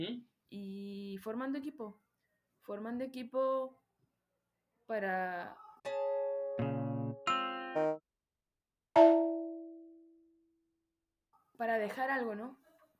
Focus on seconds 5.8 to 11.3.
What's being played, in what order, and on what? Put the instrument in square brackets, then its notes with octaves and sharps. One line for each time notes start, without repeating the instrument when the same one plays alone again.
[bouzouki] C#4 G#4 A5
[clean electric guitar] A#2 C#3
[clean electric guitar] C4 F4 [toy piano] E6
[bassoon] D#3
[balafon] E4 D5 E5 A5 A#5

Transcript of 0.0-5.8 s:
Y formando equipo, formando equipo para,